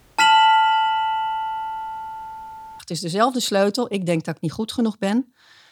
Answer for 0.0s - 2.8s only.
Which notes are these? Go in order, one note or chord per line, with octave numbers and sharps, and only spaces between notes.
A5 F6 B6 E7 F#7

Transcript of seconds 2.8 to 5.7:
Het is dezelfde sleutel. Ik denk dat ik niet goed genoeg ben.